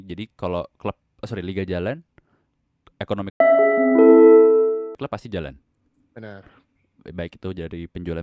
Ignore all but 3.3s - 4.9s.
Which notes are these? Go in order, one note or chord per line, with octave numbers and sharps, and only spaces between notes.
C#4 E5
G#4
C4
E4 A4